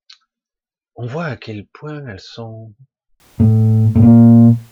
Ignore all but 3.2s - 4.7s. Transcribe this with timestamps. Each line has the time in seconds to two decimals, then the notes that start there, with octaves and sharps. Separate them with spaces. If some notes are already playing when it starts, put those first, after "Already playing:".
3.40 A2
3.95 A2
4.02 A#2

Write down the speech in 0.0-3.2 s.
on voit à quel point elles sont,